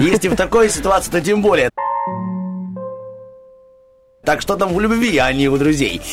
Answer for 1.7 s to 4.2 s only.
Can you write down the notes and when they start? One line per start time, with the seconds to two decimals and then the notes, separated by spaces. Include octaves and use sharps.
1.78 C#5 A5 A#5 C6
2.07 A2 F#3
2.76 C5